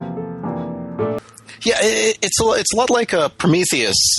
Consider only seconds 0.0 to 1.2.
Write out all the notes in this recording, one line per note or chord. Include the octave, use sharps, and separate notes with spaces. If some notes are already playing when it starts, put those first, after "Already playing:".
Already playing: E2 C3 F3 A#3 F4
A4
F2 C3 E3 A#3 D4
A#2 A3 D4 A4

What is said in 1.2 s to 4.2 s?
Yeah, it, it's a, it's a lot like a Prometheus